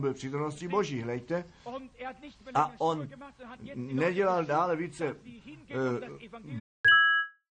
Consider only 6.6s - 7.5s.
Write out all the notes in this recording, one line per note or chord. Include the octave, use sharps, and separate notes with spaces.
E6 G#6 F#7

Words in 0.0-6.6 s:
byl v přítomnosti Boží, hlejte. A on nedělal dále více uh,